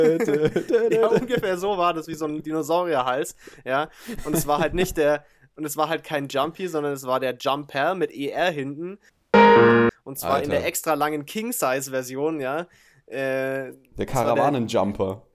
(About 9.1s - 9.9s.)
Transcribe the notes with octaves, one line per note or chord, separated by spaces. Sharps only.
G#3 A#4
A#2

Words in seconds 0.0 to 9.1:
ungefähr so war das, wie so ein Dinosaurierhals. Ja. Und es war halt nicht der. Und es war halt kein Jumpy, sondern es war der Jumper mit ER hinten.